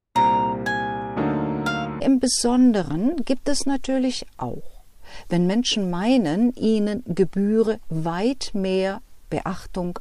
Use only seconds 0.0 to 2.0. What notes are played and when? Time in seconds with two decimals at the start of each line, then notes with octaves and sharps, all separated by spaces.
0.15 C2 A#2 G3 C4 A#5
0.66 G#5
1.16 D2 D3 F#3 A#3 D#4
1.66 F5